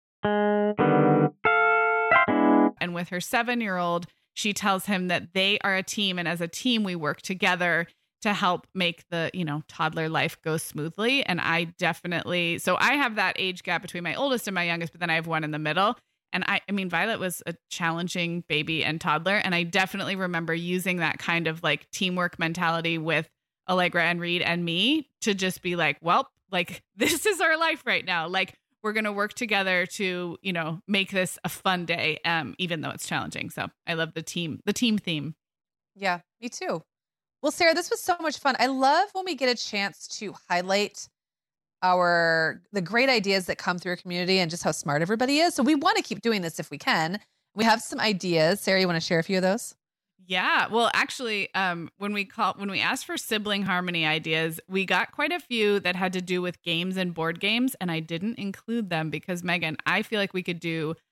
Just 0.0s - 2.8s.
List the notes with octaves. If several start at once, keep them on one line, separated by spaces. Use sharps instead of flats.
G#3
D3 D#3 G3 B3
A4 F5
E5 F5 G5 C6
G#3 B3 D4 E4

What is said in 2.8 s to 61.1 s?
And with her seven year old she tells him that they are a team and as a team we work together to help make the you know toddler life go smoothly. And i definitely so i have that age gap between my oldest and my youngest but then i have one in the middle and I, I mean, Violet was a challenging baby and toddler. And I definitely remember using that kind of like teamwork mentality with Allegra and Reed and me to just be like, well, like this is our life right now. Like we're going to work together to, you know, make this a fun day, um, even though it's challenging. So I love the team, the team theme. Yeah, me too. Well, Sarah, this was so much fun. I love when we get a chance to highlight our the great ideas that come through our community and just how smart everybody is. So we want to keep doing this if we can. We have some ideas. Sarah, you want to share a few of those? Yeah. Well, actually, um, when we call when we asked for sibling harmony ideas, we got quite a few that had to do with games and board games, and I didn't include them because Meagan, I feel like we could do